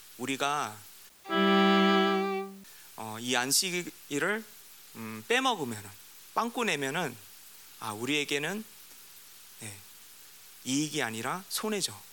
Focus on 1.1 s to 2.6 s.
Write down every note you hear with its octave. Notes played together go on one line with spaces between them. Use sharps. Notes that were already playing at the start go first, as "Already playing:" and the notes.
G3 E4 G4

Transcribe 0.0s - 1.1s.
우리가